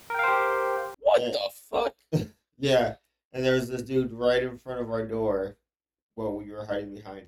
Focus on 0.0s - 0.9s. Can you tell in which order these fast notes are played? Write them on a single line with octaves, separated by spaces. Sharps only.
A#4 G5 F5 C5 G4